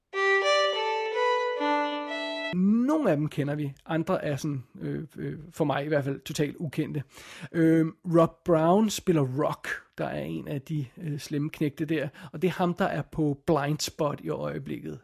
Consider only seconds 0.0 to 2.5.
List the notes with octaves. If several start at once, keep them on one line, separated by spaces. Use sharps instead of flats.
G4
D5
A4
B4
D4
E5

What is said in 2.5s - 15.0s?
Nogle af dem kender vi, andre er sådan, øh, øh, for mig i hvert fald, totalt ukendte. Øh, Rob Brown spiller Rock, der er en af de øh, slemme knægte der, og det er ham, der er på Blind Spot i øjeblikket.